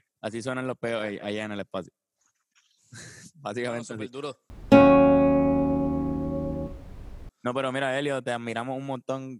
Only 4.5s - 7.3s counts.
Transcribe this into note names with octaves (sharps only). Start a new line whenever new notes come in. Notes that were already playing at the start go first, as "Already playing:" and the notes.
D#2 F#3 C#4